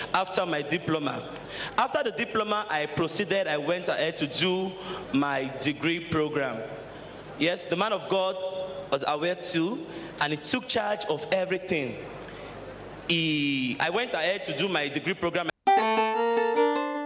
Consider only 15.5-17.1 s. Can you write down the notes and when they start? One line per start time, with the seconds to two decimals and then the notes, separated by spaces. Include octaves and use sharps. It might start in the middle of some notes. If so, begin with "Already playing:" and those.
15.67 G4
15.77 A3 A4
15.97 A4
16.16 A#3
16.37 A4
16.56 D4 A#4
16.75 C5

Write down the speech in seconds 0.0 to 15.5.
after my diploma. After the diploma, I proceeded, I went ahead to do my degree program. Yes, the man of God was aware too, and he took charge of everything he, I went ahead to do my degree program.